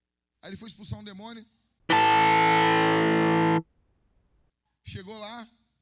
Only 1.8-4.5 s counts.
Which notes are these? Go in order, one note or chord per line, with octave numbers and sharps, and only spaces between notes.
E3 A4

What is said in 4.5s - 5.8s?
chegou lá